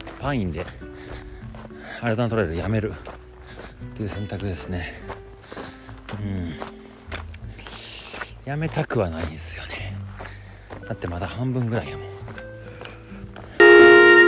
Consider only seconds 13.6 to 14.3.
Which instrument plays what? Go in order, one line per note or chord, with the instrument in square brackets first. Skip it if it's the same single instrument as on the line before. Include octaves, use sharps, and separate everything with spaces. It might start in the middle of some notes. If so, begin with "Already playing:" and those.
Already playing: [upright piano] F4 G#4 [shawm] A#4
[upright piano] F4